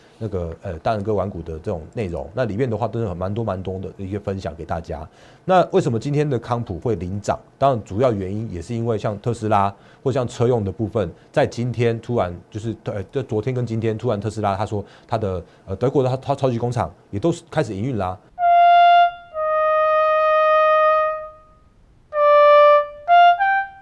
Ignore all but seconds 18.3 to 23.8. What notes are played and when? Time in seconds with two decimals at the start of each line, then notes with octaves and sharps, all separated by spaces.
18.40 F5
19.34 D#5
22.15 D5
23.09 F5
23.40 G5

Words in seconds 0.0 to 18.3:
那个呃，大人哥玩股的这种内容，那里面的话都是蛮多蛮多的一些分享给大家。那为什么今天的康普会领涨？当然主要原因也也是因为像特斯拉或像车用的部分，在今天突然就是呃，就昨天跟今天突然特斯拉他说他的呃德国的他他超级工厂也都是开始营运啦。